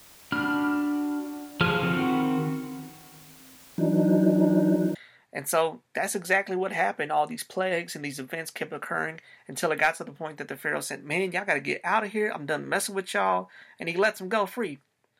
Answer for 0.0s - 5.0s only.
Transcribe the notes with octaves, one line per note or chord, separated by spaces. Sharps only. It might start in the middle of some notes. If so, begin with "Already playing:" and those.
D4 F#4 B5 F6
F3 G#4 A4 F6
D#3 C4 F#4 F#5 B5
E3 F#3 D4 D#4